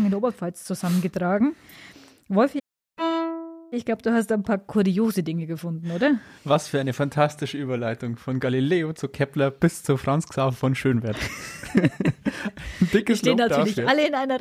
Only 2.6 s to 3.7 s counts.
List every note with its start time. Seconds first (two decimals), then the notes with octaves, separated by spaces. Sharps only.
2.98 E4